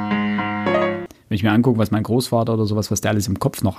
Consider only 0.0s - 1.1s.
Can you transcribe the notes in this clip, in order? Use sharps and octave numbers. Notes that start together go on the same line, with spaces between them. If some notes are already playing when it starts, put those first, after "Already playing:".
Already playing: G#2
G#3
G#2
F3 C#5
D#5
C#5